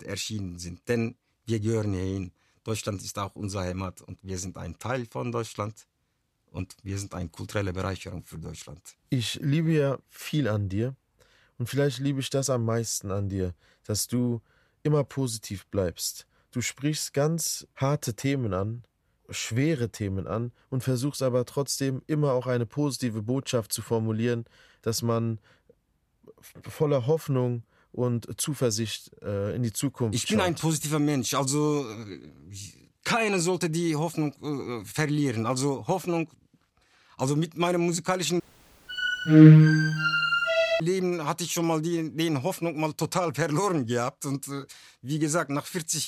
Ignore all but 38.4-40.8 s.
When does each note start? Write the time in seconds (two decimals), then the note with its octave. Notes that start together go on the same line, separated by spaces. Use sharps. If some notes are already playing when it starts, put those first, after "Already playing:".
38.87 F#6
39.25 D#3
39.57 G6
39.95 F6
40.43 E5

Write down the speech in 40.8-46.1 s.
Leben hatte ich schon mal die, den Hoffnung mal total verloren gehabt. Und äh, wie gesagt, nach 40